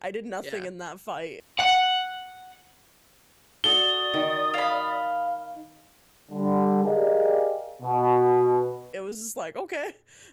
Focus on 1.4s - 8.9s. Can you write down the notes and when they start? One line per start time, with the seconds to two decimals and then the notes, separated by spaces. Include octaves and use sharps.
1.60 F#5
3.64 F#4 A4 D5 D#6 G7
4.14 D#3
4.54 F5 B5
6.31 D3 G3
6.84 G4 G#4 A#4 D5 D#5 F5
7.82 B2